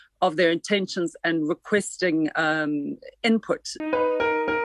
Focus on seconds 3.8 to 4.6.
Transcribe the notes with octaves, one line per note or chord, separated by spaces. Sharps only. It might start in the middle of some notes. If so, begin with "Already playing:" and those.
Already playing: D#4
B4
A#4
A#4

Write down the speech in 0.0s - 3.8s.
of their intentions and requesting um, input.